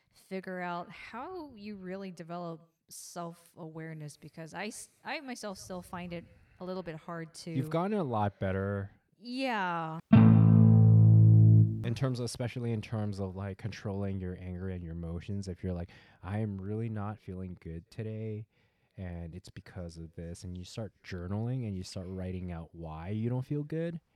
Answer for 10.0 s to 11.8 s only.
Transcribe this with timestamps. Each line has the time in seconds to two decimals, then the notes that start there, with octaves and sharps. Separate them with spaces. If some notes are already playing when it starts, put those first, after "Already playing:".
10.13 A1 A2 A3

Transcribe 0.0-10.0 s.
figure out how you really develop self-awareness because I I myself still find it a little bit hard to You've gotten a lot better Yeah.